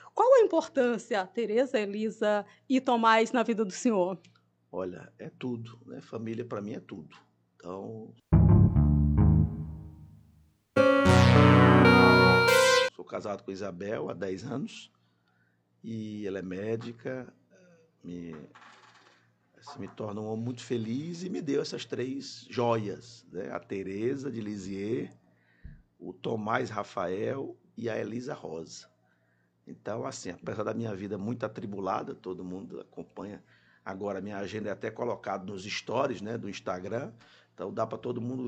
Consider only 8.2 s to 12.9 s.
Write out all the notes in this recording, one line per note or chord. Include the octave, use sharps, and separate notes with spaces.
D2 G#2 E3
F#1 D2 G#2 F3
D2
D#2 G#2
C#4 C5 D5
F#2 B2 F#3
D3
A#4
B4 C5